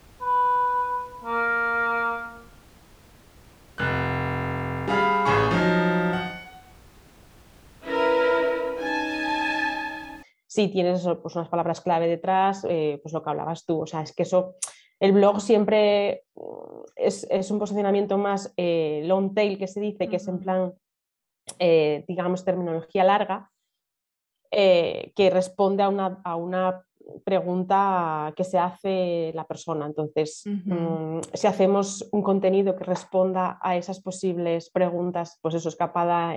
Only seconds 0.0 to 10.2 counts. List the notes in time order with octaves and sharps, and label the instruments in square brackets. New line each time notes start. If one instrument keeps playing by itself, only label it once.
[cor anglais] B4
A#3
[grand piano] F1 F#6
G3 G#4 F5 B5
A1 G#4 C#6
F3 F#3 D#4
F#5
[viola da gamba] C#4 B4 [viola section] E4 A#4
[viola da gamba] C#4 D#4 [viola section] G#5 A5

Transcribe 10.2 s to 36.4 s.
si tienes pues, unas palabras clave detrás, eh, pues lo que hablabas tú. O sea, es que eso, el blog siempre mm, es, un posicionamiento más eh, long tail que se dice, que es en plan, eh, digamos, terminología larga, que responde a una, a una pregunta que se hace la persona. Entonces, mm, si hacemos un contenido que responda a esas posibles preguntas, pues eso, escapada